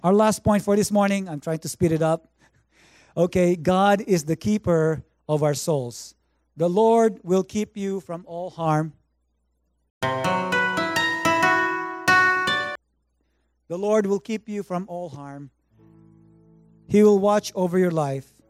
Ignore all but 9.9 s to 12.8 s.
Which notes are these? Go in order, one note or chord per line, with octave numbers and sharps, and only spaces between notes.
C3
F#3
B4
E4
A#5
E4
F#4
F#4
D5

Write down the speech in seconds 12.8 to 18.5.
The Lord will keep you from all harm. He will watch over your life.